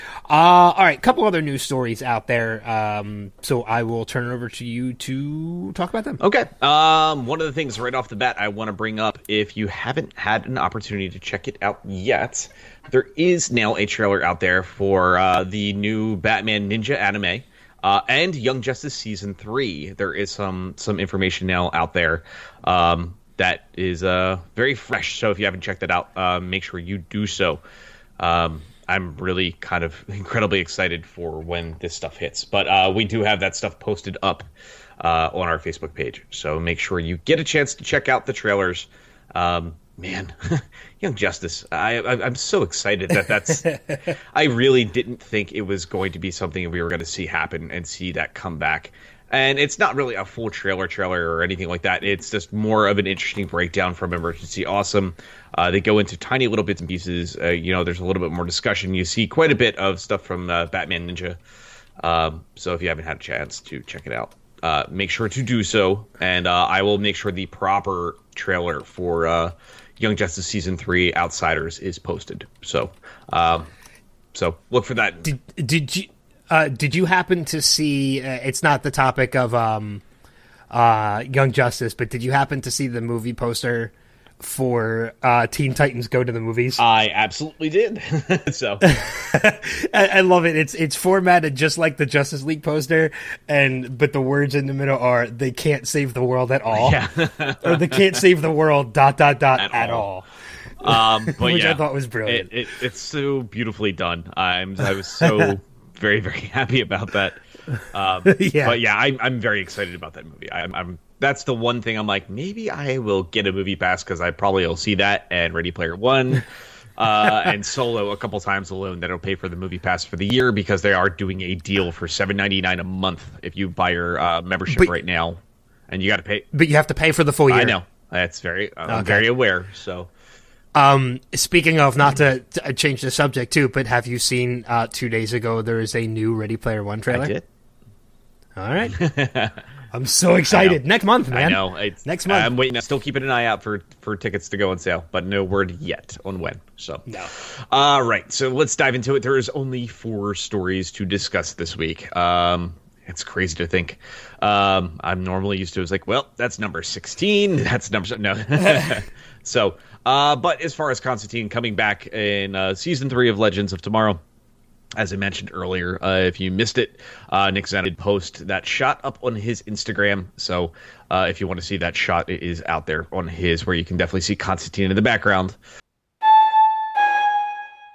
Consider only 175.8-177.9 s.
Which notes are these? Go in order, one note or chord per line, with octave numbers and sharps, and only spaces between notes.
A5
G#5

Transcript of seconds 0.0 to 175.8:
Uh, all right, couple other news stories out there. Um, so I will turn it over to you to talk about them. Okay. Um, one of the things right off the bat I want to bring up, if you haven't had an opportunity to check it out yet, there is now a trailer out there for uh, the new Batman Ninja anime. Uh, and Young Justice season three. There is some some information now out there um, that is uh, very fresh. So if you haven't checked that out, uh, make sure you do so. Um, I'm really kind of incredibly excited for when this stuff hits. But uh, we do have that stuff posted up uh, on our Facebook page, so make sure you get a chance to check out the trailers. Um, man, Young Justice, I, I, am so excited that that's. I really didn't think it was going to be something we were going to see happen and see that come back and it's not really a full trailer trailer or anything like that. It's just more of an interesting breakdown from Emergency Awesome. Uh, they go into tiny little bits and pieces. Uh, you know, there's a little bit more discussion. You see quite a bit of stuff from uh, Batman Ninja. Um, so if you haven't had a chance to check it out, uh, make sure to do so. And uh, I will make sure the proper trailer for uh, Young Justice season three Outsiders is posted. So, um, so look for that. Did did you? Uh, did you happen to see? Uh, it's not the topic of um, uh, Young Justice, but did you happen to see the movie poster for uh, Teen Titans Go to the Movies? I absolutely did. so I, I love it. It's it's formatted just like the Justice League poster, and but the words in the middle are "They can't save the world at all," yeah, or "They can't save the world." Dot dot dot at, At all. all. um, but Which I thought was brilliant. It, it, it's so beautifully done. I'm I was so very very happy about that. Um, Yeah. but yeah, I'm I'm very excited about that movie. I'm, I'm that's the one thing I'm like maybe I will get a movie pass because I probably will see that and Ready Player One. uh, and Solo a couple times alone that'll pay for the movie pass for the year because they are doing a deal for seven ninety nine a month if you buy your uh, membership But- right now, and you got to pay. But you have to pay for the full year. I know that's very I'm Okay. very aware. So Um, speaking of, not to, to change the subject too, but have you seen uh, two days ago there is a new Ready Player One trailer? I did. All right. I'm so excited. Next month, man. I know. It's, Next month. I'm waiting. I'm still keeping an eye out for for tickets to go on sale, but no word yet on when. So No. All right. So let's dive into it. There is only four stories to discuss this week. Um, it's crazy to think. Um, I'm normally used to it's like, well, that's number 16. That's number no. so, uh, but as far as Constantine coming back in uh, season three of Legends of Tomorrow as I mentioned earlier, uh, if you missed it, uh, Nick Zano did post that shot up on his Instagram. So uh, if you want to see that shot, it is out there on his, where you can definitely see Constantine in the background.